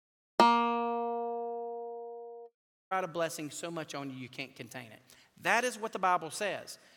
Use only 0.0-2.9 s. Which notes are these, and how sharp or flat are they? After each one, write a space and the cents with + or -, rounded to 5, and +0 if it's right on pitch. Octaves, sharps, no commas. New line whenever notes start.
A#3 +15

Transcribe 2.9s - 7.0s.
out a blessing so much on you you can't contain it. That is what the Bible says.